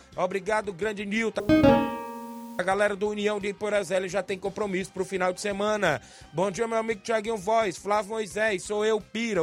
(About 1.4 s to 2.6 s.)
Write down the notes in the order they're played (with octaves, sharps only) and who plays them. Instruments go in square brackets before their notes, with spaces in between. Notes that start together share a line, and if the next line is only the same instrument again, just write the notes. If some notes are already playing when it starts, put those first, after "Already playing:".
Already playing: [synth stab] G#3
[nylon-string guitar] D#4
C#4
A#3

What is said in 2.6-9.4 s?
A galera do União de Ipoeira Zélia já tem compromisso pro final de semana. Bom dia, meu amigo Tiaguinho Voz, Flávio Moisés, sou eu, Pira.